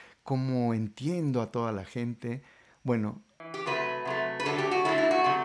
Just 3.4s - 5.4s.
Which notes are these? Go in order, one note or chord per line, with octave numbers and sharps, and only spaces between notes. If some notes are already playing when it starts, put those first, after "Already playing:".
Already playing: E3
G4
C3 F#3 A3 B4
C3 F#3 A3
B4
D3 F#3 A3 A4
G4
F#4
D3 F#3 A3 E4
E4
F#4
C3 F#3 A3